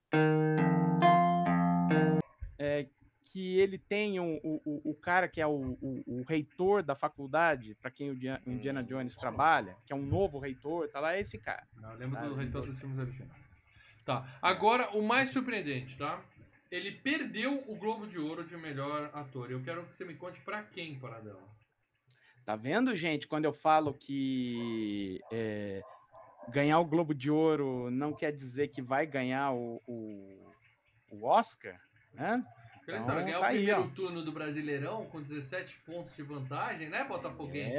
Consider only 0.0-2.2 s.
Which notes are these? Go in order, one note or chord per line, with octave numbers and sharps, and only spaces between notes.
D#3
F2
F4
F2
D#3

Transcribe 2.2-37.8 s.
é, que ele tem o, o, o- o cara que é o, o, reitor da faculdade, para quem o o Indiana Jones trabalha, que é um novo reitor, tá lá, é esse cara. Não, eu lembro Ah, do reitor dos filmes originais. Tá. Agora, o mais surpreendente, tá? Ele perdeu o Globo de Ouro de melhor ator. Eu quero que você me conte pra quem, Paradela. Tá vendo, gente, quando eu falo que é, ganhar o Globo de Ouro não quer dizer que vai ganhar o, o, o Oscar, né? Então, ganhar tá o aí, primeiro ó. turno do Brasileirão com 17 pontos de vantagem, né, Botafoguenses?